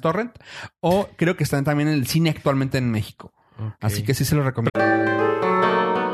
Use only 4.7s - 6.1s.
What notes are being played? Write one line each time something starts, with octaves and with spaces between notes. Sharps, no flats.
A2 G4 D5
C5
G#4 A4
F#3
A3 A#3 D#4
B3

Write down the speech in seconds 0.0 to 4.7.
torrent o creo que están también en el cine actualmente en México. Así que sí se lo recomiendo.